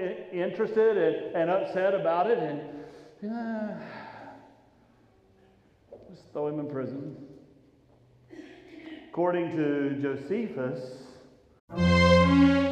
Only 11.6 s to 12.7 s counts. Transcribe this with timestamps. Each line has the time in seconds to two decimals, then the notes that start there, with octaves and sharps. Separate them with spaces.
11.74 F2 F3 C5 C6
12.18 C#4